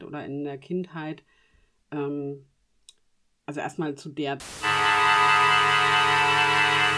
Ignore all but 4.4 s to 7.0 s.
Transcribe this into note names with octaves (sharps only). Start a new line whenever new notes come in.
G#2 D3 G#4 A5 B5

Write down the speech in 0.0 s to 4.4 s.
oder in der Kindheit ähm, also erstmal zu der